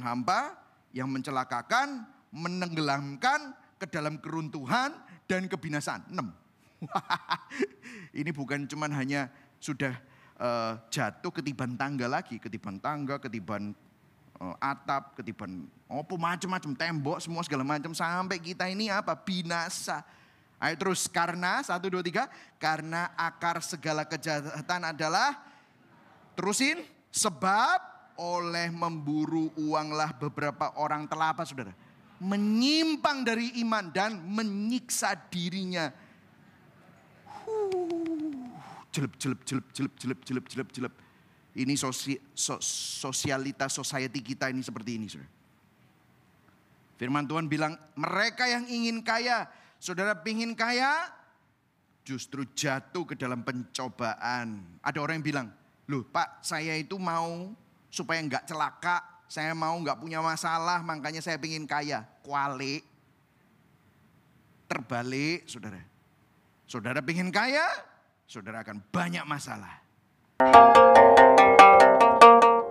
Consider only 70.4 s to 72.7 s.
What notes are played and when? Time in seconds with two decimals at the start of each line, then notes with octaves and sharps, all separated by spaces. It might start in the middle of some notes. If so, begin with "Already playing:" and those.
Already playing: C3
70.53 A#3 F5 G#5
70.75 A#3 C5
70.95 C3 A#4 C#5
71.17 C3 C5
71.38 G3
71.45 A#4
71.59 G3
71.73 C5
71.80 C3
72.01 A#3
72.21 A#3
72.42 A#3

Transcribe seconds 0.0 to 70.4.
hampa, yang mencelakakan, menenggelamkan ke dalam keruntuhan dan kebinasaan. 6. ini bukan cuman hanya sudah uh, jatuh ketiban tangga lagi, ketiban tangga, ketiban uh, atap, ketiban oh macam-macam tembok, semua segala macam sampai kita ini apa binasa. Ayo terus karena satu dua tiga karena akar segala kejahatan adalah terusin sebab oleh memburu uanglah beberapa orang telah apa saudara menyimpang dari iman dan menyiksa dirinya. jelep jelep jelep jelep jelep jelep jelep jelep. Ini sosi, so, sosialitas society kita ini seperti ini saudara. Firman Tuhan bilang mereka yang ingin kaya Saudara pingin kaya, justru jatuh ke dalam pencobaan. Ada orang yang bilang, loh pak saya itu mau supaya nggak celaka, saya mau nggak punya masalah, makanya saya pingin kaya. Kuali, terbalik saudara. Saudara pingin kaya, saudara akan banyak masalah.